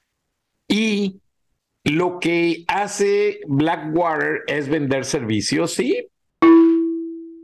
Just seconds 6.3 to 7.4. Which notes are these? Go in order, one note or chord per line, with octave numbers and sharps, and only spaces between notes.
E4